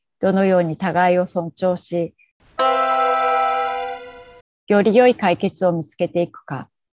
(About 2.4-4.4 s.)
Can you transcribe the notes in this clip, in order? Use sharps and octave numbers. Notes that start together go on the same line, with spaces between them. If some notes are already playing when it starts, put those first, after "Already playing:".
C4 B4 E5 F5 G5